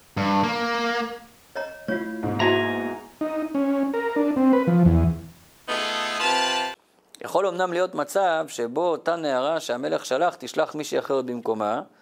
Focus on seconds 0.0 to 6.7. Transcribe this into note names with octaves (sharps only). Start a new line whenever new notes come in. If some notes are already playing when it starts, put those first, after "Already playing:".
G2
A#3
C#5 D#5 A#5
A3 E4 F4 C#5 F5
G#2 B2
A#3 E4 F#4 B4 E5 F#5 G#5 A#5
D#4
C#4
A#4
D4
C4
B4
F3
E2
A3 B3 D#4 F4 G#4 A4
C3 F4 B4 A5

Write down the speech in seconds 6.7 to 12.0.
יכול אמנם להיות מצב שבו אותה נערה שהמלך שלח תשלח מישהי אחרת במקומה,